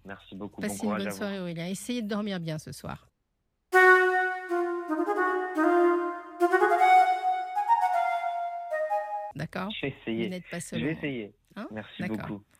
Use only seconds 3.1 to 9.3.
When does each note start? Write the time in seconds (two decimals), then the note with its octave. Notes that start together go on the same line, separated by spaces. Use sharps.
3.73 F#4
4.49 F4
4.88 D#4
4.97 F4
5.06 G#4
5.16 F#4
5.55 D#4
5.64 F4
6.40 F4
6.51 F#4
6.60 G#4
6.70 F5
6.79 F#5
7.56 G#5
7.68 A#5
7.81 F#5
7.93 F5
8.71 D#5
8.90 G#5